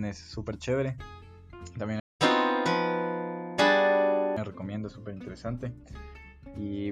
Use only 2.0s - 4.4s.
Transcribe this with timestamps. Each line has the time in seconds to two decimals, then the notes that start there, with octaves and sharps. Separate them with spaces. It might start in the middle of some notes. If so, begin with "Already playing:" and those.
2.21 B3 C4 D#4 F4 F#4 C5
2.66 F3 B4
3.58 G3 D4 F#4 G#4 A5 B5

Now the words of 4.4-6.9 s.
lo recomiendo, súper interesante. Y